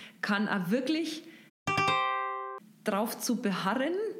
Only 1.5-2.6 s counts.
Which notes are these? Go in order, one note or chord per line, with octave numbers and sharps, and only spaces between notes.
G4
G4
C5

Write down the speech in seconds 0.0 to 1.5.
kann, auch wirklich